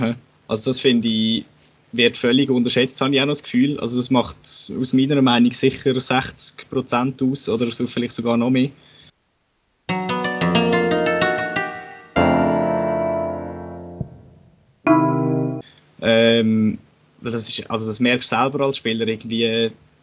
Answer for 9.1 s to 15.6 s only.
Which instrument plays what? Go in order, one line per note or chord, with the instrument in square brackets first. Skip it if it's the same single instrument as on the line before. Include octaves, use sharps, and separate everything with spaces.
[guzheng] F#3
B3
D5
F2
A#3
F4
D#4
A4
F#4
F#4
G4
[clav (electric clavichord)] F2 F5 [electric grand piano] C#3 A3 C4 [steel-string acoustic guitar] D4 A#4 [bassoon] E4
[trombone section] C3 D#3 [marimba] D#4 [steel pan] E4